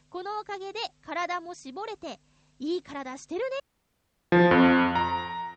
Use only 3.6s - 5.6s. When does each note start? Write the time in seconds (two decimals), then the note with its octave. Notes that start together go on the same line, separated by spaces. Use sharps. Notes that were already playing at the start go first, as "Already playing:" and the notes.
4.32 F3
4.51 F2
4.95 A#5